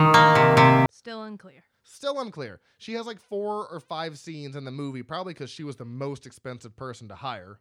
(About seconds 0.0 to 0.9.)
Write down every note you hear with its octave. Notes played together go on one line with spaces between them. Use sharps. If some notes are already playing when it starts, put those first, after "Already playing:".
Already playing: D#3
A#3
C3
C3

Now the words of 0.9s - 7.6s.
Still unclear. Still unclear. She has like four or five scenes in the movie, probably because she was the most expensive person to hire.